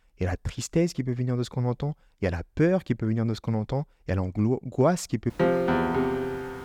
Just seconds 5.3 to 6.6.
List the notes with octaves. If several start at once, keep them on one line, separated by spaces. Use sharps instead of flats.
C3 F3
E2
C3